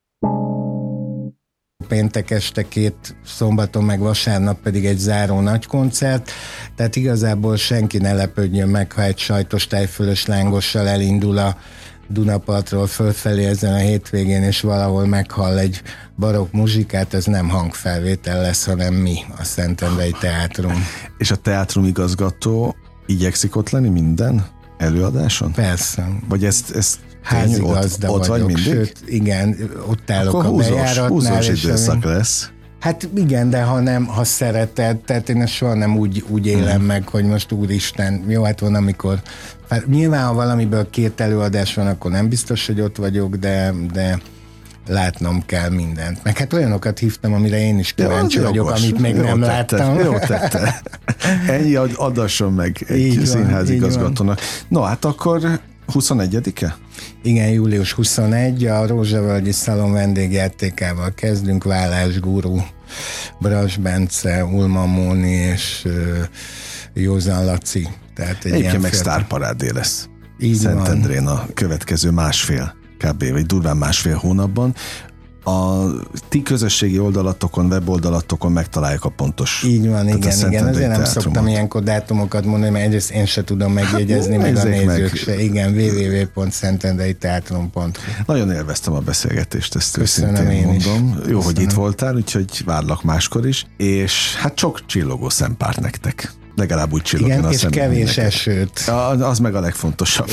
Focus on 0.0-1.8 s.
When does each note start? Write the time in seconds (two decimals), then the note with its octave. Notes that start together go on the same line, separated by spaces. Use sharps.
0.22 C3 G3 G#3 D4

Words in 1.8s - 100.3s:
péntek este, két szombaton meg vasárnap pedig egy záró nagy koncert, tehát igazából senki ne lepődjön meg, ha egy sajtos tájfölös lángossal elindul a Dunapartról fölfelé ezen a hétvégén, és valahol meghall egy barokk muzsikát, ez nem hangfelvétel lesz, hanem mi, a Szentendrei Teátrum. És a teátrum igazgató igyekszik ott lenni minden előadáson? Persze. Vagy ezt, ezt házigazda ott, ott vagyok, vagy mindig? sőt, igen, ott állok Akkor a húzós, bejáratnál. Húzós időszak ami... lesz. Hát igen, de ha nem, ha szereted, tehát én ezt soha nem úgy, úgy élem mm. meg, hogy most úristen, jó, hát van, amikor hát nyilván, ha valamiből két előadás van, akkor nem biztos, hogy ott vagyok, de, de látnom kell mindent. Meg hát olyanokat hívtam, amire én is kíváncsi ja, vagyok, jogos. amit még jó nem tette, láttam. Jó tette. Ennyi, adasson meg egy színházigazgatónak. No, hát akkor 21-e? Igen, július 21, a Rózsavölgyi Szalon vendégjátékával kezdünk, Vállás Guru, Bras Bence, Ulma Móni és Józan Laci. Tehát egy Egyébként meg sztárparádé lesz. Így Szentendrén a következő másfél kb. vagy durván másfél hónapban a ti közösségi oldalatokon, weboldalatokon megtaláljuk a pontos. Így van, igen, igen. Azért nem szoktam ilyenkor dátumokat mondani, mert egyrészt én se tudom megjegyezni, hát, meg a nézők meg. se. Igen, www.szentendreiteátrum.hu Nagyon élveztem a beszélgetést, ezt Köszönöm őszintén én mondom. Is. Jó, Köszönöm. hogy itt voltál, úgyhogy várlak máskor is, és hát sok csillogó szempárt nektek legalább úgy csillogjon igen, a és kevés esőt. Az meg a legfontosabb.